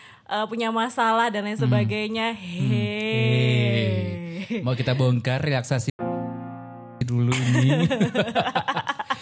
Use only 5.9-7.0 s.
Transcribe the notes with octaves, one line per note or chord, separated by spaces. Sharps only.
A#2 F3 C4 F4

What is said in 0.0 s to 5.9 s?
uh, punya masalah dan lain sebagainya. Hehehe. Mau kita bongkar relaksasi